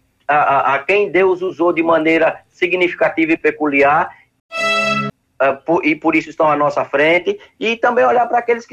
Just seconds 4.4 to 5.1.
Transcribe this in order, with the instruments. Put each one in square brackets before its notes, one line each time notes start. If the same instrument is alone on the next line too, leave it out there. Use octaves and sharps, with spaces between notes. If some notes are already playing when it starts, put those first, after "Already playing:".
[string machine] C#3 G#3 C#4 [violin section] E5 E6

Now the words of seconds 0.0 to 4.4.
a, a, quem Deus usou de maneira significativa e peculiar,